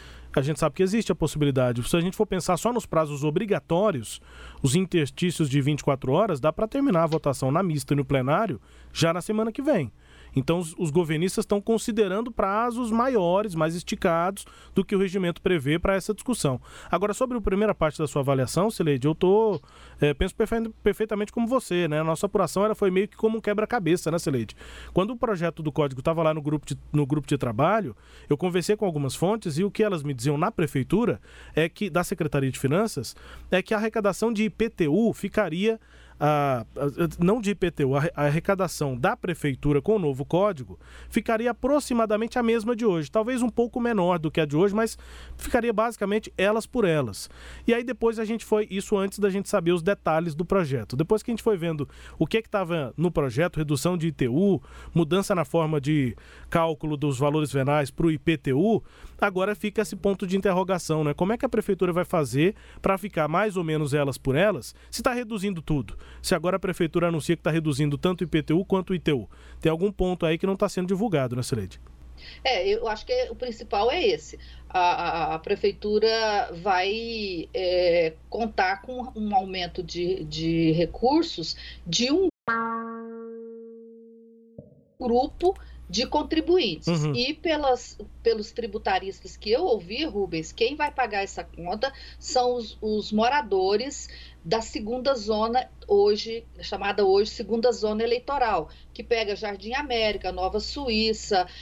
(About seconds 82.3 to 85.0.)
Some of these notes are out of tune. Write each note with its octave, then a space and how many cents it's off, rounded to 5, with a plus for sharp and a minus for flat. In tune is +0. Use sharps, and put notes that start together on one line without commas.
A#3 -35